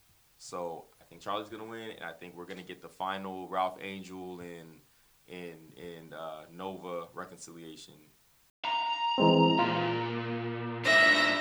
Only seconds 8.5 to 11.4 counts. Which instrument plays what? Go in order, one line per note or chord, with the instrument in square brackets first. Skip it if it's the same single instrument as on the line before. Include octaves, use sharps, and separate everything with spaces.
[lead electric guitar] A#5
[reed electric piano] E3 G#3 C4
[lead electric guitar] A#2 [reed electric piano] F4
[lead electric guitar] G#2 D4 [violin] E5 A#6